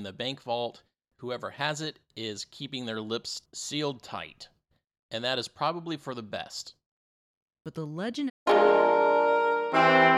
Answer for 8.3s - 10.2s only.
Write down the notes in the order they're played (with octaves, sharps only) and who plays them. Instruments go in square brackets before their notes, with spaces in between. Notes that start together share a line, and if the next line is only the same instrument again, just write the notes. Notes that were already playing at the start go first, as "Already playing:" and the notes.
[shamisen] F3 G#3 F4 [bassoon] D4 [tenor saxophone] A#4
[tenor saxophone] E3 [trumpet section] C4 [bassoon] G4